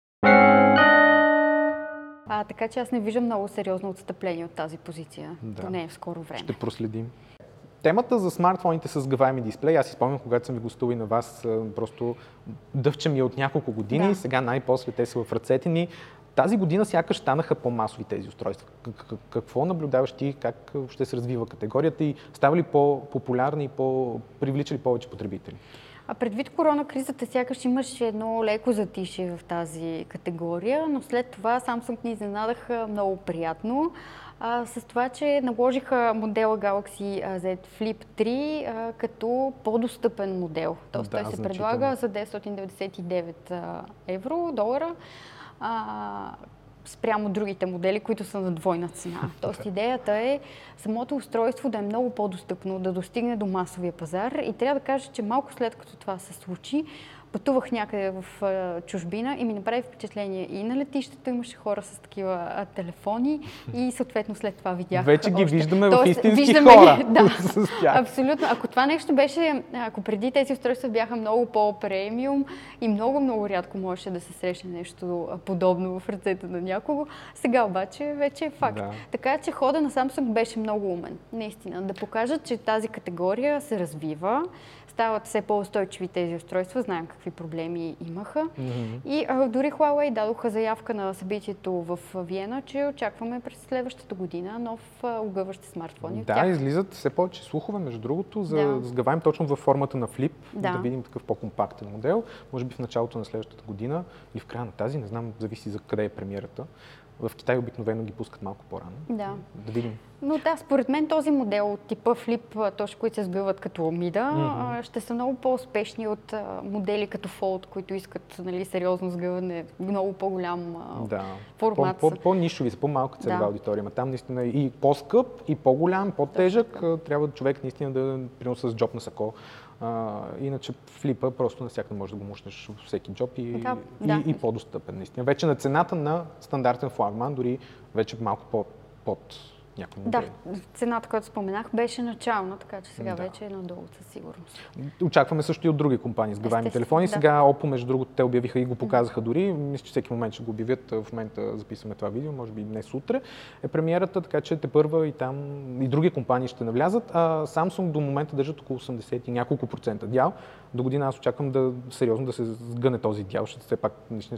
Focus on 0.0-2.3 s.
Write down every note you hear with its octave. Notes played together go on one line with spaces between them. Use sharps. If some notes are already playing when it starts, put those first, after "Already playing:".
G#2 C4 C#4 F#5 C7
D4 D#5 F#6